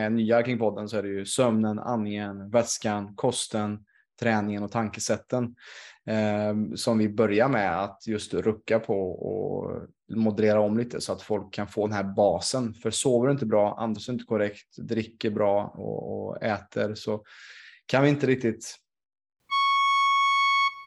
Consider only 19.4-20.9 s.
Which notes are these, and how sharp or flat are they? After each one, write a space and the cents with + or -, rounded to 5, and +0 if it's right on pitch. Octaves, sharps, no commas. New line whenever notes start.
C#6 -5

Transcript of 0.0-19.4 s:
är nya kring podden så är det ju sömnen, andningen, vätskan, kosten, träningen och tankesätten eh, som vi börjar med att just rucka på och moderera om lite så att folk kan få den här basen. För sover du inte bra, andas inte korrekt, dricker bra och, och äter så kan vi inte riktigt